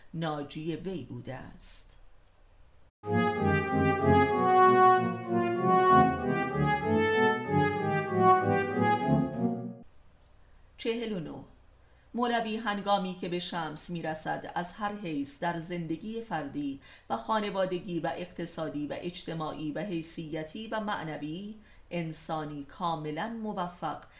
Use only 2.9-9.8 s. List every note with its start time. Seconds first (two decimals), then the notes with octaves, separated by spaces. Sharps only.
3.05 G#2 F3 A#3 G#4
3.37 F#2 D#3 G#3 G4
3.68 F#2 D#3 G#3 C4 G4
4.00 F#2 C#3 F3 A3 C4 G#4
4.31 B2 F#3 B3 F#4
4.63 B2 G#3 B3
4.94 A#2 F3 A#3
5.25 A#2 F#3 A#3 F4
5.57 C3 F3 G#3 F#4
5.88 E2 C#3 E3 A3 C4
6.20 C3 E3 G#3 B3 G4
6.51 D2 D3 F#3 G#4
6.83 G2 E3 A3 A4
7.14 B2 G#3 B3
7.46 G2 D3 F#3 G#4
7.77 G#2 D#3 G#3 G4
8.08 A2 F3 G#3 F#4
8.39 G#2 E3 G3 B3 G4
8.71 A2 F#3 B3 G#4
9.03 D#2 D3 F3 A3 C4
9.34 B2 F#3 A#3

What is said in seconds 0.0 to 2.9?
ناجی وی بوده است.